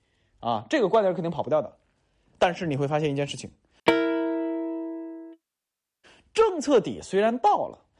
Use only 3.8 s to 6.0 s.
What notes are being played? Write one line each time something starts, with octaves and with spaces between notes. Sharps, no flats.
E4 A#4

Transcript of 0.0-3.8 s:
啊，这个观点肯定跑不掉的。但是你会发现一件事情，